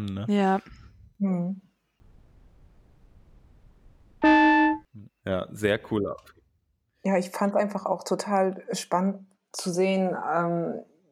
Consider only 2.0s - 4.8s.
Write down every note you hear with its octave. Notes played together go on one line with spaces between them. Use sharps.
D#4 A5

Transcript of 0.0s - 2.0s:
Ne? Ja. Hm.